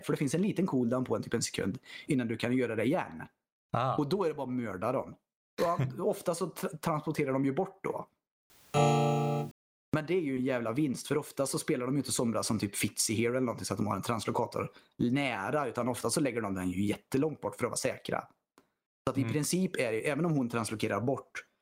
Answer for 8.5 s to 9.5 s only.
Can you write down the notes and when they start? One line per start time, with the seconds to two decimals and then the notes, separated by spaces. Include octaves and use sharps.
8.74 A#2 D3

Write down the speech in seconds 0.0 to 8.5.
För det finns en liten cooldown på en typ en sekund innan du kan göra det igen. Ah. Och då är det bara att mörda dem. Och ofta så tra- transporterar de ju bort då.